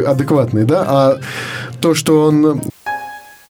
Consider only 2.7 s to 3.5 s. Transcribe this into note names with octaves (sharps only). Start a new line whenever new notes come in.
G#5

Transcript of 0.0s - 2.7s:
адекватный, да, а то, что он